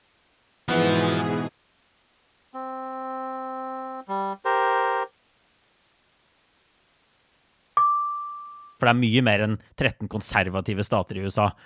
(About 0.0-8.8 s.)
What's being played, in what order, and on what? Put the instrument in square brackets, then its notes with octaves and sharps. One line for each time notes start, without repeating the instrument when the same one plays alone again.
[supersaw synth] G#2 B2 G#4 [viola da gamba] E3 [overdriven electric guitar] F3 [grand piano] B3
[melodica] C4
G3
G4 A#4 C5
[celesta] D6